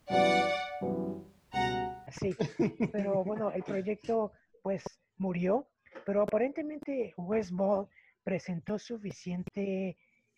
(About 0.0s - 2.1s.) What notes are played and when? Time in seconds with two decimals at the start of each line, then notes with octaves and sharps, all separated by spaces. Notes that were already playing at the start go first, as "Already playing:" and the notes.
0.10 F#2 E3 G3 B3 D5 F#5
0.81 F#2 E3 G3 B3
1.53 C#2 B2 G3 F#5 A#5